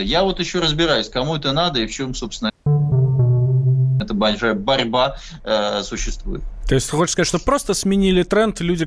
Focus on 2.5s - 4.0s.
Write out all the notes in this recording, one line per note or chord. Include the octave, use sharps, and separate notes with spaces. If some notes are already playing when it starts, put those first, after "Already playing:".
D3
C3
B2
C3